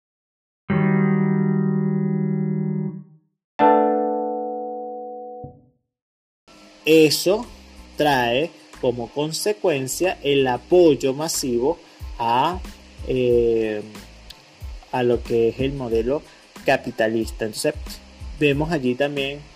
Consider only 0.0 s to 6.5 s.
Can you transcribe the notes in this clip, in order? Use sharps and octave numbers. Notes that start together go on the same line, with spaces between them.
D#3 F#3 G3
A3 D4 B4 F#5 A5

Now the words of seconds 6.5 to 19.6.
eso trae como consecuencia el apoyo masivo a eh, a lo que es el modelo capitalista. Entonces, vemos allí también